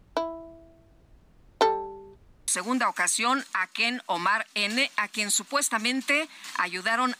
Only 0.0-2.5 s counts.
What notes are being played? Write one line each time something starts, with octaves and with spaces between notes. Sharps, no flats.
E4
G3 A4